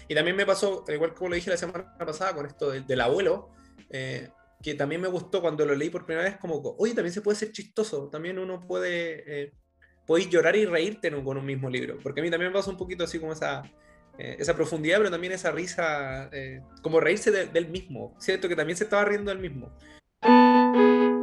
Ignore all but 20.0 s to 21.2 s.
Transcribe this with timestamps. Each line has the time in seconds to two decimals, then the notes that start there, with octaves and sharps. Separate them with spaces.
20.23 B3 A5
20.73 B3 G#4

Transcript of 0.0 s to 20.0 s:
Y también me pasó, igual como lo dije la semana pasada, con esto del, abuelo, eh, que también me gustó cuando lo leí por primera vez, como, oye, también se puede ser chistoso, también uno puede, eh, llorar y reírte con un mismo libro, porque a mí también me pasa un poquito así como esa, eh, esa profundidad, pero también esa risa, eh, como reírse del mismo, ¿cierto? Que también se estaba riendo del mismo.